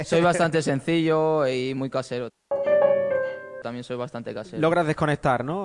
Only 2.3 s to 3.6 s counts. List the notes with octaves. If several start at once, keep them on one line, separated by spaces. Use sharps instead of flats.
C#5
D5
C#5
C5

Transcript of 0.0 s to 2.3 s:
Soy bastante sencillo y muy casero.